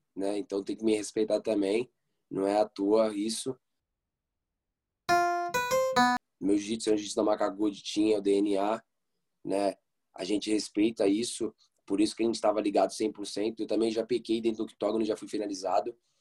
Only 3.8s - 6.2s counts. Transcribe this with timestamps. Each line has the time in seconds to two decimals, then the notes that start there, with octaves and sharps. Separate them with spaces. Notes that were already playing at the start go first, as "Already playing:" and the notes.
5.09 F4
5.54 B4
5.71 C5
5.97 B3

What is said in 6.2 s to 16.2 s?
Meu jiu-jitsu é um jiu-jitsu da Macaco tinha, o DNA, né? A gente respeita isso, por isso que a gente estava ligado 100%. Eu também já pequei dentro do octógono, já fui finalizado.